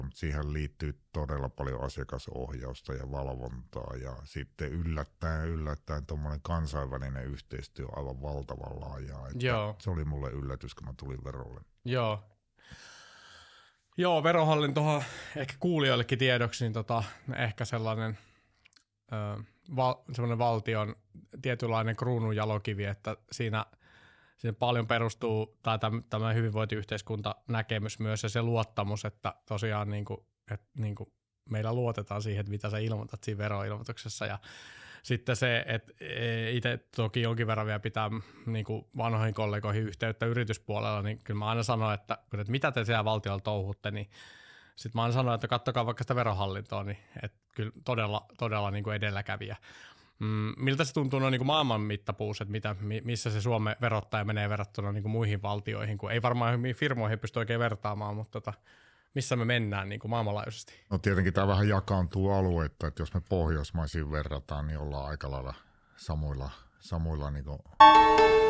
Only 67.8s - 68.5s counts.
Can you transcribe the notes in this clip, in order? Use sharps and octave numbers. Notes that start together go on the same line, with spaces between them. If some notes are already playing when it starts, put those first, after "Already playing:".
Already playing: D#4 A5 C#6
A4
A4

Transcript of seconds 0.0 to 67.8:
mutta siihen liittyy todella paljon asiakasohjausta ja valvontaa ja sitten yllättäen yllättäen tuommoinen kansainvälinen yhteistyö on aivan valtavan laajaa. Joo. Se oli mulle yllätys, kun mä tulin verolle. Joo. Joo, verohallintohan ehkä kuulijoillekin tiedoksi, niin tota, ehkä sellainen ö, val, sellainen valtion tietynlainen kruununjalokivi, että siinä– siinä paljon perustuu, tai tämä hyvinvointiyhteiskunta näkemys myös ja se luottamus, että tosiaan niin kuin, että niin kuin meillä luotetaan siihen, että mitä sä ilmoitat siinä veroilmoituksessa ja sitten se, että e, itse toki jonkin verran vielä pitää niin kuin vanhoihin kollegoihin yhteyttä yrityspuolella, niin kyllä mä aina sanon, että, että mitä te siellä valtiolla touhutte, niin sitten mä aina sanon, että kattokaa vaikka sitä verohallintoa, niin että kyllä todella, todella niin kuin edelläkävijä. Mm, miltä se tuntuu noin niin maailman mittapuus, että mitä, missä se Suomen verottaja menee verrattuna niin kuin muihin valtioihin, kun ei varmaan firmoihin pysty oikein vertaamaan, mutta tota, missä me mennään niin kuin maailmanlaajuisesti? No tietenkin tämä vähän jakaantuu alueetta, että jos me pohjoismaisiin verrataan, niin ollaan aika lailla samoilla, samoilla niin kuin